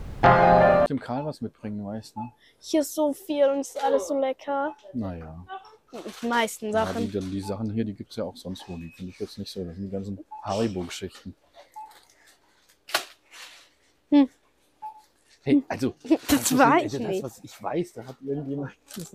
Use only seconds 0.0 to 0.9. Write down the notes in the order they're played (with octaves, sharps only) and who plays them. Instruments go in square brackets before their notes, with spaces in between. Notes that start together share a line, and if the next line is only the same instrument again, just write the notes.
[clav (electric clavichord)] C3 F3 G#3 [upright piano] F5 G#5
[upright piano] D#5 G5
D5 F5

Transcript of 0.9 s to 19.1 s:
dem Karl was mitbringen, du weißt, ne? Hier ist so viel und es ist alles so lecker. Naja. Die meisten Ja, Sachen. die, die Sachen hier, die gibt es ja auch sonst wo. Die finde ich jetzt nicht so. Das sind die ganzen Haribo-Geschichten. Hm. Hey, also, Das war ich das, nicht. was ich weiß, da hat irgendjemand das